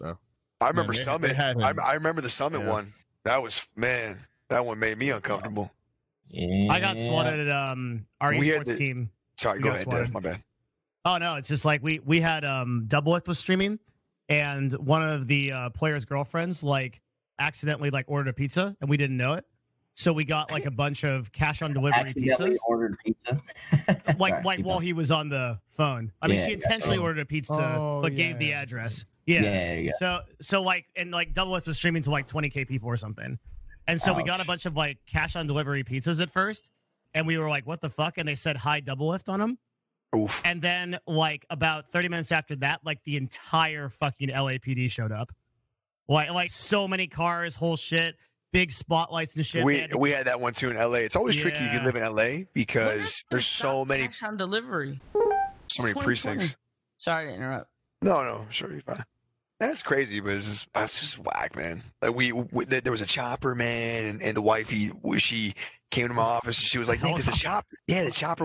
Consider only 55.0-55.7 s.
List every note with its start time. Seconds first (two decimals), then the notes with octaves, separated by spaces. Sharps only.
55.15 G#4
55.20 A#4
55.25 G#4
55.31 G5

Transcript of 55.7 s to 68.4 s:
so many precincts. Sorry to interrupt. No, no, sure, you're fine. That's crazy, but it's just, that's just whack, man. Like we, we there was a chopper, man, and, and the wifey, she came to my office and she was like, "Nick, there's a chopper." Yeah, the chopper